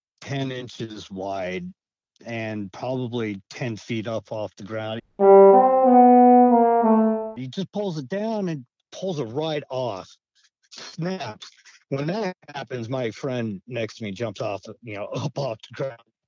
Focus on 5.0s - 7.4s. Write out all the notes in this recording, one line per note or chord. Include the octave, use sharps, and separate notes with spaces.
G3
C4
B3
A#3
A3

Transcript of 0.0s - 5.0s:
ten inches wide and probably 10 feet up off the ground.